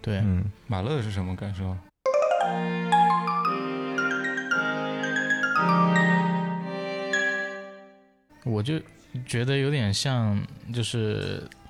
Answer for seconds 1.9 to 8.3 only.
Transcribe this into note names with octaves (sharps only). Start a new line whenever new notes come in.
C5
D5
D#5
F5
F3 A#3 F4 A#4 G5
G#5
C6
D6
D#3 G3 C4 F4 D#6
F6
G6
A#6
G6
D#3 G#3 C4 F6
G6
G#6
G#6
F6
D3 F3 G#3 D#4 G4 D#6
D6
A#6
G3 C4 G4 D5
G#6